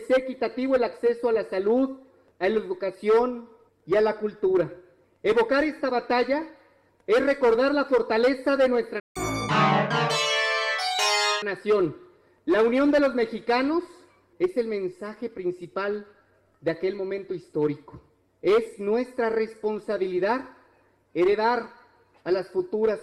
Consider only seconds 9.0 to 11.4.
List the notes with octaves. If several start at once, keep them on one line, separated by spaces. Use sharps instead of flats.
A1 D6 C#7
D3 D#3 F#3 G#3 A3
D3 D#3 A#3
A4 C5 D5 E5 C#6
F#5 G5
G#4 D#5 A5 A#5 C6 F6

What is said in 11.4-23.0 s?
nación. La unión de los mexicanos es el mensaje principal de aquel momento histórico. Es nuestra responsabilidad heredar a las futuras